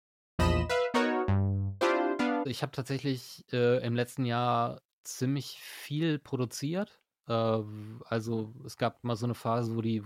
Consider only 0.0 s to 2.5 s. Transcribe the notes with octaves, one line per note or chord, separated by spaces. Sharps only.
A#1 E2 F3 D#5 B5 E7
B4 E5 F5
B3 D#4 F#4 A#4 C#5
G2
C4 D4 E4 F4 G4 C5
B3 D4 F5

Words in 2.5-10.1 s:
ich habe tatsächlich äh, im letzten Jahr ziemlich viel produziert. Äh, also es gab mal so eine Phase, wo die,